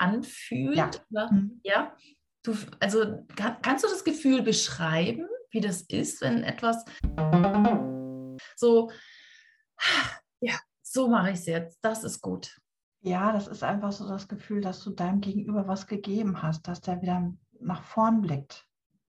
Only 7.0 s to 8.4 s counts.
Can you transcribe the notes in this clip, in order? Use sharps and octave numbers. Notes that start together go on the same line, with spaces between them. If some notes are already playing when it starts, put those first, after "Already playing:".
D3
D#3
F3
G3
G#3
A#3
C3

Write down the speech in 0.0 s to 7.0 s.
anfühlt? Ja. Mhm. ja? Du, also kann, kannst du das Gefühl beschreiben, wie das ist, wenn etwas